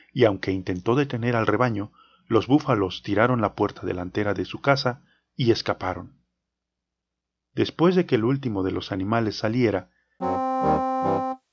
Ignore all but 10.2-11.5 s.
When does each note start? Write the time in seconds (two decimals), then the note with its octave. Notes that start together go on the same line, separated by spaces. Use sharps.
10.21 F#2 F#3 C4
10.62 D#2 D#3 G3
11.03 G2 E3 G3